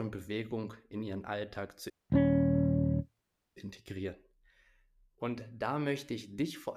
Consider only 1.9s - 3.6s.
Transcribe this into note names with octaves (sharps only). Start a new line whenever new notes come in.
D#1 C4 C#4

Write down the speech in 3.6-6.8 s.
integrieren. Und da möchte ich dich vor